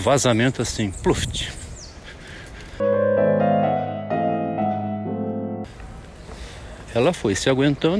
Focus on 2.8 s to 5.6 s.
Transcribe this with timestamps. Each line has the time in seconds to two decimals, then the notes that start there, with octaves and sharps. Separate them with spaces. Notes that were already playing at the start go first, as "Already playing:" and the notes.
Already playing: G#2 B4 C#5
2.93 C5 D5
3.17 D#3 G#3 B3 D5 E5
3.40 D#5 F5
3.63 G#2 E5 F#5
4.10 E3 A3 C4 D#5 F5
4.57 G#2 E5 F#5
5.05 F3 A3 C4